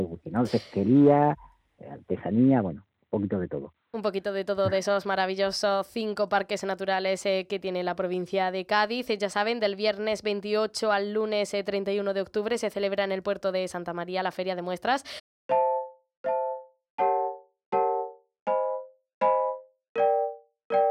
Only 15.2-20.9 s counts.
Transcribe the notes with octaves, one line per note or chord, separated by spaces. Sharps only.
C5 E5 A5
C5 E5 A5
G4 A#4 C#5 F#5 A5
G4 A#4 C#5 F#5 A5
C5 D#5 G#5 B5
C5 D#5 G#5 B5
A#4 D5 G5
A#4 D5 G5